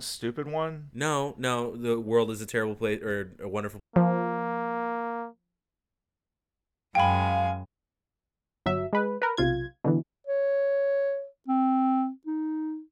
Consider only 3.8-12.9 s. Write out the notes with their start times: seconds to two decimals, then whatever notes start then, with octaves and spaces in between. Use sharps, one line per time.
3.96 F3 A#3
6.95 F#2 G#3 F5 G5 G#5 B5
8.66 G1 F#3 E5
8.93 G#3 B4
9.22 A#4 B4
9.37 B1 C3 F4 G#6
9.84 B2 D3 E3
10.27 C#5
11.48 C4
12.27 D#4